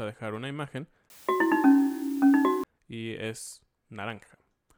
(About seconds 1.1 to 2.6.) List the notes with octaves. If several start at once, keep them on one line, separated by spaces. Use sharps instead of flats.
F#4
E4
D#4
C#4
C#4
D#4
F#4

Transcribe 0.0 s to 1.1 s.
a dejar una imagen,